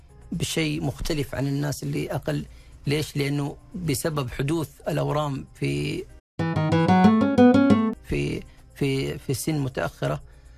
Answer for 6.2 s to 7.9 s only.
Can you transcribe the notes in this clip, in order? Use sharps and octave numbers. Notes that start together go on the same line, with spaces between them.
E3
D#3
E3
F#3
A3
C#4
B3
C#4
A3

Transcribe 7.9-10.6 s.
في في في سن متأخرة.